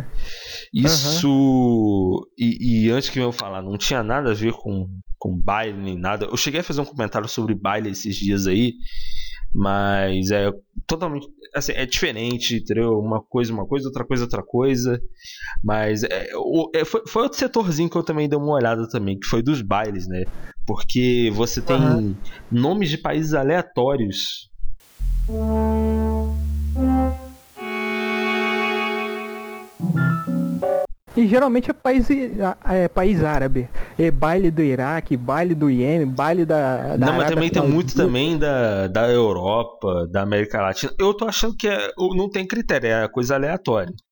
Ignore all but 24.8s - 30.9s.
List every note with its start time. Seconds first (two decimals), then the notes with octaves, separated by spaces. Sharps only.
25.00 E1
25.30 D2 A3
26.77 C4
27.60 A3 F#4 G#4
29.80 D3 E3 F#3
29.95 C3 E3 F6 A6
30.10 E6
30.27 F3 B3 C#4
30.62 G4 C#5 D5 F#5